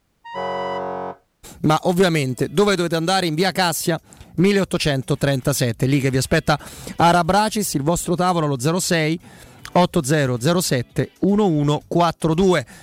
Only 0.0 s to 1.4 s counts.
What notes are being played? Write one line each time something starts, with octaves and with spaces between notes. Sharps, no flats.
A#5
F#2 C#3 F#3 B5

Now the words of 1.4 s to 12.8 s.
ma ovviamente dove dovete andare? In via Cassia 1837, lì che vi aspetta Arabracis, il vostro tavolo allo 06 8007 1142